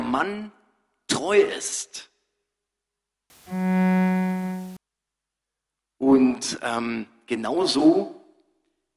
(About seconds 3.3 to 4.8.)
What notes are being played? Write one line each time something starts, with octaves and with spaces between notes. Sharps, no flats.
F#3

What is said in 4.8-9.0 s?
Und ähm, genau so